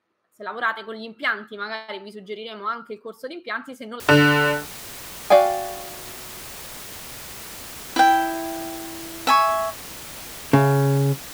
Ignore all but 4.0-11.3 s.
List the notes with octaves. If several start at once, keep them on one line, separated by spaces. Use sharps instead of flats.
D3
F#4 D5 F5 G5 G#5
E4 G5
E5 G#5 C#6
C#3